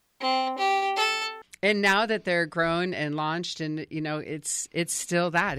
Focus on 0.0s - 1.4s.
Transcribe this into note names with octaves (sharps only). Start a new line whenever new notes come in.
C4
G4
A4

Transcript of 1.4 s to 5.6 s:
and now that they're grown and launched and you know it's it's still that.